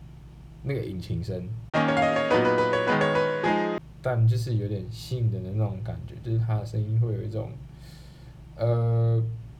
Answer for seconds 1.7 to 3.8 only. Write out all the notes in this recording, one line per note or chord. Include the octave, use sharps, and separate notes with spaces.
D#3 A#3 C#4 D#5
C#5
F5
D#5
C#5
A#2 F#3 B3 D#4 B4
B4
B4
C#5
D#3 G#3 B3 B4
C#5
B4
F3 G#3 D#4 G#4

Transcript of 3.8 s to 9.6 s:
但就是有点吸引人的那种感觉，就是他的声音会有一种，呃。